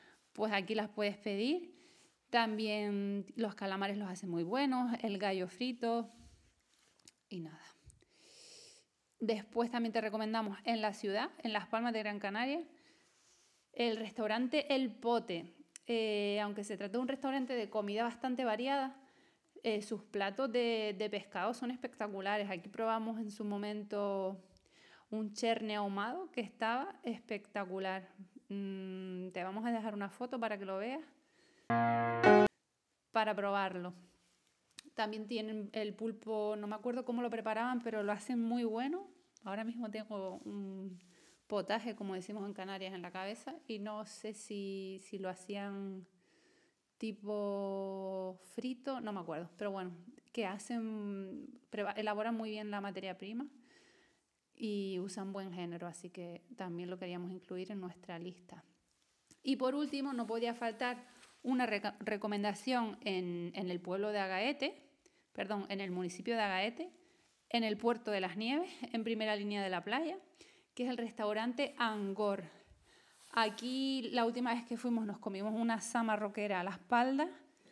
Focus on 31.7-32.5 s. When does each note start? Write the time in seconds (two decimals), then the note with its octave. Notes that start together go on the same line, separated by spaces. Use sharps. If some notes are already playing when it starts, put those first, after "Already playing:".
Already playing: A#2 A#3
32.24 G#3 F#4